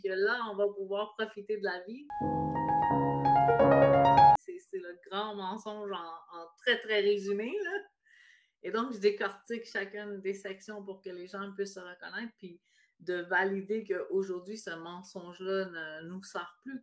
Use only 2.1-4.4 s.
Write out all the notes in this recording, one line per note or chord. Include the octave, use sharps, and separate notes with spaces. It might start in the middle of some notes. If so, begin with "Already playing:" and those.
Already playing: G#5
F1 F2 D#3
A#5
G#5
A#5
C#2 C#3
G#5
F5
A#4
C#2 C#3 C#5
D#5
C#5
F5
A#5
G#5